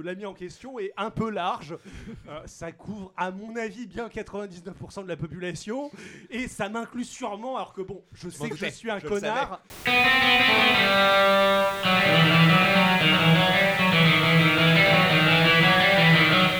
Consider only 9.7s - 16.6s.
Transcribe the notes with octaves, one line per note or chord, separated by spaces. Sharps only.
B3
C4
B3
C4
A3
B3
G3
F#3
G3
D#3
E3
D#3
E3
F#3
G3
F#3
D#3
F#3
E3
F#3
G3
F#3
E3
D#3
E3
D#3
E3
G3
E3
F#3
D#3
E3
E3
F#3
G3
E3
D#3
F#3